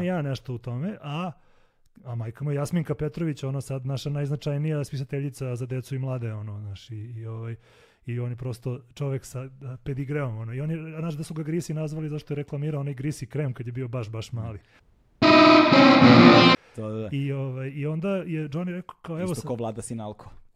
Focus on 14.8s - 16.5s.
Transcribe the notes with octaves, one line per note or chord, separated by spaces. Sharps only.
D#4 E4
C4 C#4
A#2 B3
F3 D4
C4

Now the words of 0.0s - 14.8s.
ni ja nešto u tome, a a majka mu je Jasminka Petrović, ono sad naša najznačajnija spisateljica za decu i mlade, ono, znaš, i, i ovaj, i on je prosto čovek sa a, pedigreom, ono, i oni, znaš da su ga Grisi nazvali zašto je reklamirao onaj Grisi krem kad je bio baš, baš mali.